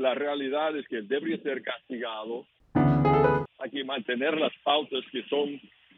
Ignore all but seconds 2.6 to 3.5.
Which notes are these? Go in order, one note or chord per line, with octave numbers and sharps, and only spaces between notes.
D2 C#3 E3 B3 D4
G#4
A4
B4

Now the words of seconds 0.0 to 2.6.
La realidad es que debería ser castigado.